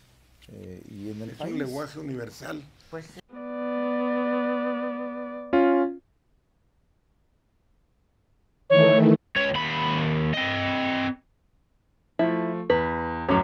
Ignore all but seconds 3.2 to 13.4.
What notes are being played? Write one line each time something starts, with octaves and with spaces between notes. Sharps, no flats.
B3 D5
C#4 F4
D#3 E3 A3 C#5
C#2 C#5
D#2 B5
C4 D#5
F3 A3 E4
E2 B4
D1 F#2 F#3 C#4 D6